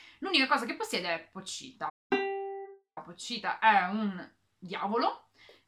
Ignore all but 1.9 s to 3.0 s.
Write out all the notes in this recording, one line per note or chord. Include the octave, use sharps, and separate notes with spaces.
G4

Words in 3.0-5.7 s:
Poccita è un diavolo